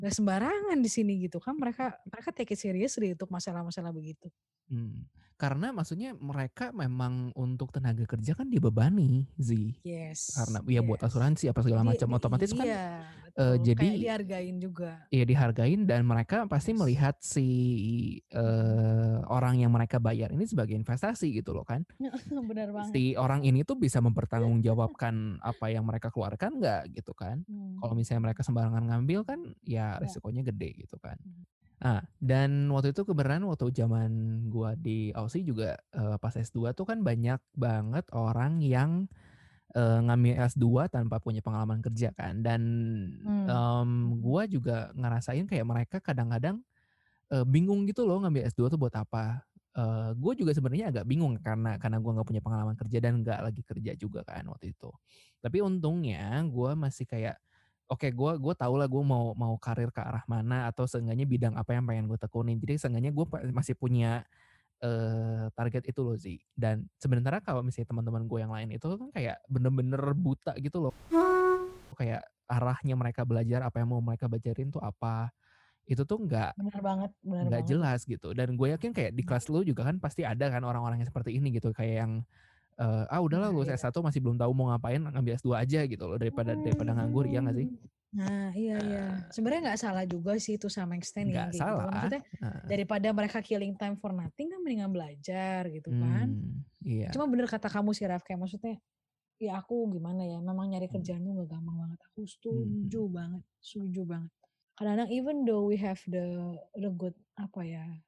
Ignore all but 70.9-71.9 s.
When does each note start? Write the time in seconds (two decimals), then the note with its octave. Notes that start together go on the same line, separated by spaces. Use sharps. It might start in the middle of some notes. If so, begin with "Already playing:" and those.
71.11 E4
71.21 F#4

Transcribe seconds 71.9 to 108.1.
kayak arahnya mereka belajar apa yang mau mereka belajarin tuh apa itu tuh nggak Benar banget, benar nggak jelas gitu dan gue yakin kayak di kelas lu juga kan pasti ada kan orang-orang yang seperti ini gitu kayak yang eh, ah udahlah lulus iya. S1 masih belum tahu mau ngapain ngambil S2 aja gitu loh daripada daripada nganggur ya nggak sih Nah, iya iya. Sebenarnya nggak salah juga sih itu sama extent nggak ya gitu. salah Maksudnya Nah, daripada mereka killing time for nothing kan mendingan belajar gitu kan. hmm, iya Cuma bener kata kamu sih Raf kayak maksudnya ya aku gimana ya memang nyari Hmm. kerjaan tuh gak gampang banget. Aku setuju banget, setuju banget. Kadang-kadang even though we have the the good apa ya